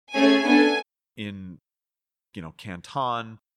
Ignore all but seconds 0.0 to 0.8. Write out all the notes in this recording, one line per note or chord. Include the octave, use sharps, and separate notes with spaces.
A3 C#4 G#4 G#5
B3 D4 A4 G#5